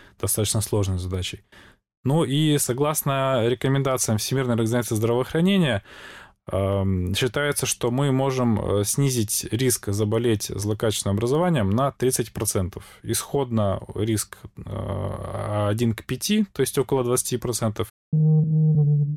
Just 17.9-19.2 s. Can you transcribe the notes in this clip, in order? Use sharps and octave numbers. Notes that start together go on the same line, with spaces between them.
D#3
D#3
D3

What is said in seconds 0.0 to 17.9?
достаточно сложной задачей. Ну и согласно рекомендациям Всемирной организации здравоохранения, Считается, что мы можем э, снизить риск заболеть злокачественным образованием на 30%. Исходно риск 1 э, к 5, то есть около 20%.